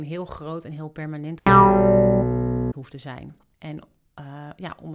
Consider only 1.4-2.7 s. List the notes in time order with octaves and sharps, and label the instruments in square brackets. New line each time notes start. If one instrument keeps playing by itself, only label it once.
[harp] B1 [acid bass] G3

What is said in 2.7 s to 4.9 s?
hoeft te zijn. En uh, ja, om